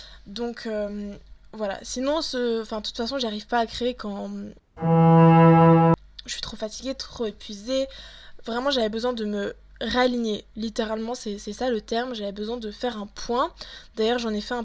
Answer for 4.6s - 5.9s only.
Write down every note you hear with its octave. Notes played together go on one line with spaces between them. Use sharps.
E3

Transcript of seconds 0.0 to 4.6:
Donc euh, voilà. Sinon, enfin, de toute façon, j'arrive pas à créer quand